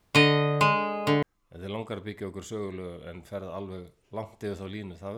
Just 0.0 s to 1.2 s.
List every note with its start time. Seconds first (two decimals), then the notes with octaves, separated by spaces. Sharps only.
0.15 D3 D#5
0.61 G#3
1.07 D3